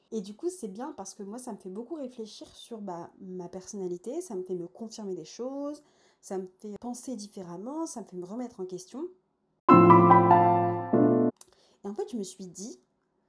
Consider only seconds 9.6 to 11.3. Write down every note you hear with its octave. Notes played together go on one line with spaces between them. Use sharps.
A2 F3 C4 F4 C6 E6
B5 D6
G5 B5
F5 A5
B2 A3 D4 F4